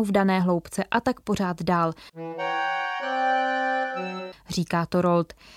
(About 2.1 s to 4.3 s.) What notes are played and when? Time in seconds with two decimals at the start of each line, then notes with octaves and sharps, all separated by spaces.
2.16 E3
2.38 C#5 F#5 G5 A#5
3.02 C4 D5 G5 F#6
3.96 F#3 E6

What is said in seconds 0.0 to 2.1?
v dané hloubce a tak pořád dál,